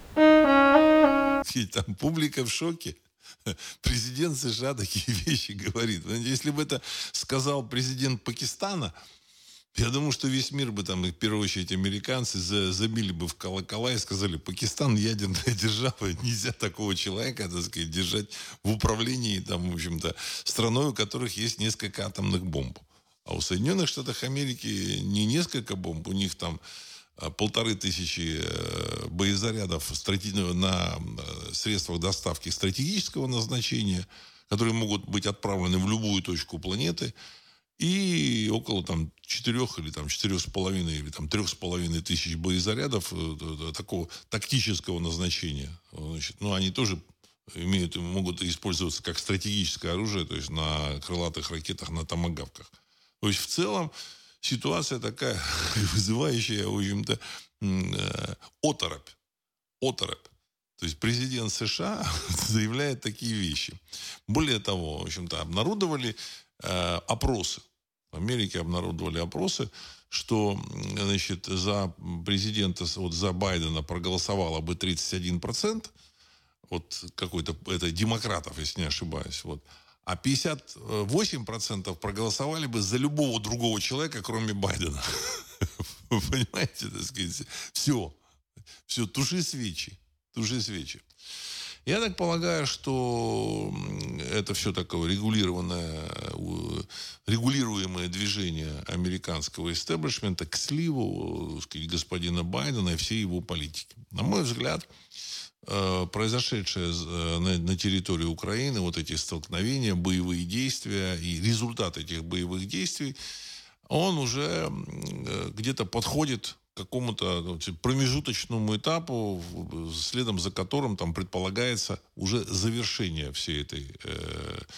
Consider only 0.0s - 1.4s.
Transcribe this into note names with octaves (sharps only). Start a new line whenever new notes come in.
D#4
C#4
D#4
C#4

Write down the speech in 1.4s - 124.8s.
там публика в шоке. Президент США такие вещи говорит. Если бы это сказал президент Пакистана, я думаю, что весь мир бы там, в первую очередь, американцы забили бы в колокола и сказали, Пакистан ядерная держава, нельзя такого человека, так сказать, держать в управлении, там, в общем-то, страной, у которых есть несколько атомных бомб. А у Соединенных Штатов Америки не несколько бомб, у них там полторы тысячи э, боезарядов на э, средствах доставки стратегического назначения, которые могут быть отправлены в любую точку планеты, и около там четырех или там четырех с половиной или там трех с половиной тысяч боезарядов такого тактического назначения. Значит, ну, они тоже имеют, могут использоваться как стратегическое оружие, то есть на крылатых ракетах, на томогавках. То есть в целом ситуация такая вызывающая, в общем-то, э, оторопь. Оторопь. То есть президент США заявляет такие вещи. Более того, в общем-то, обнародовали э, опросы. В Америке обнародовали опросы, что значит, за президента, вот за Байдена проголосовало бы 31%, вот какой-то, это демократов, если не ошибаюсь, вот, а 58% проголосовали бы за любого другого человека, кроме Байдена. Понимаете, так сказать, все. Все, туши свечи. Туши свечи. Я так полагаю, что это все такое регулированное регулируемое движение американского истеблишмента к сливу сказать, господина Байдена и всей его политики. На мой взгляд, Э, произошедшее э, на, территории Украины, вот эти столкновения, боевые действия и результат этих боевых действий, он уже э, где-то подходит какому-то ну, промежуточному этапу, следом за которым там предполагается уже завершение всей этой э,